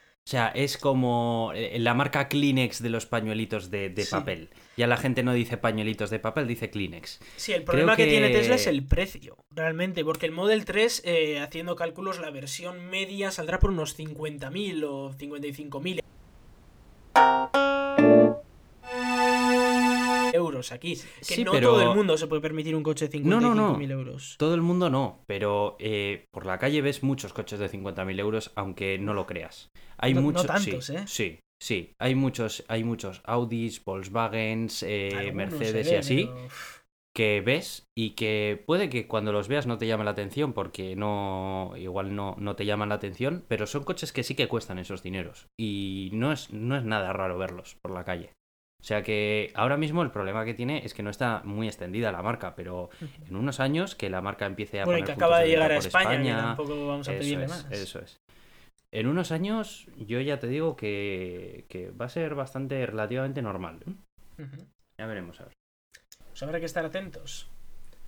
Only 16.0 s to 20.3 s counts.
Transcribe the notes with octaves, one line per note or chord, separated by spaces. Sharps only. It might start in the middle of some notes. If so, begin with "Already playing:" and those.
C3 F#4 A#4
C#4
A#2 A3 D4 D5
B3 A5 E7